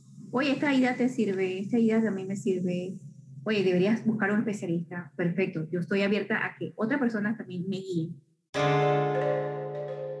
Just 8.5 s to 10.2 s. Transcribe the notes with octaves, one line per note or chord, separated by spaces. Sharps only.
D3 G#3 D4 F4 A4 D5
D5
C5
D5
D5
C5